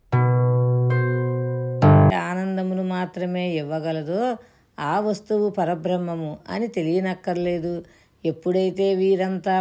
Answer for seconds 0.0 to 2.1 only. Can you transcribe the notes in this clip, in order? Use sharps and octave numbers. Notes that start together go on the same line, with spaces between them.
B2
C5
G1